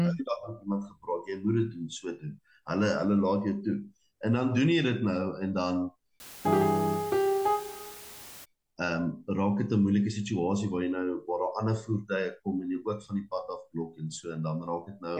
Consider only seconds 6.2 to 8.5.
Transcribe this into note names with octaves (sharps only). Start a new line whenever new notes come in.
G2 E3 G#4
G4
G#4
G4
G#4